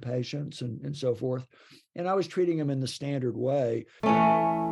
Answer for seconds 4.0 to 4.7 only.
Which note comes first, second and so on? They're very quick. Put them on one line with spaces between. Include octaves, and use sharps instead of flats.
A3 C#4 E3